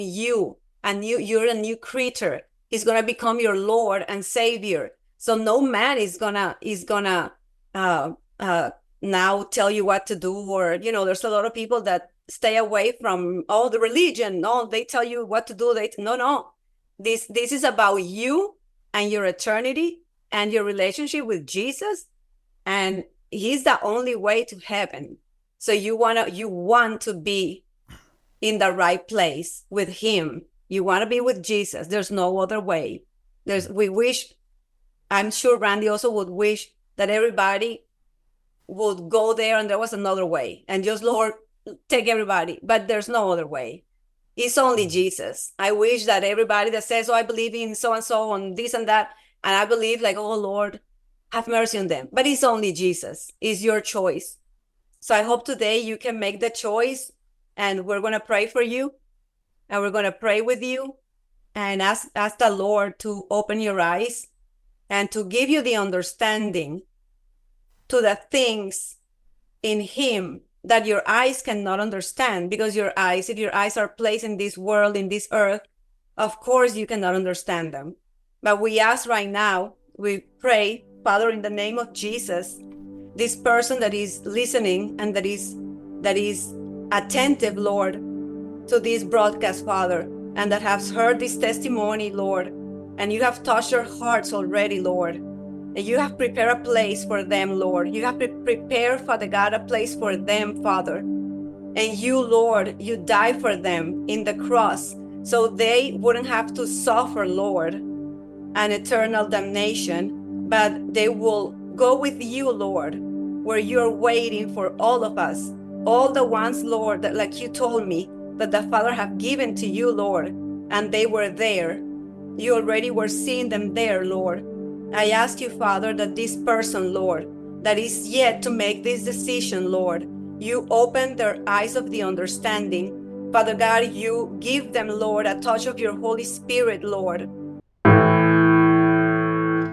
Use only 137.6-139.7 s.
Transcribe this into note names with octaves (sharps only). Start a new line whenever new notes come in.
A2 E3